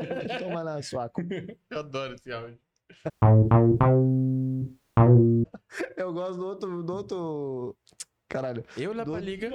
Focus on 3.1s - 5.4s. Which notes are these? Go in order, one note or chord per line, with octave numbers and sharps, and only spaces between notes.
A2
A#2
C3
A#2
B2
A#2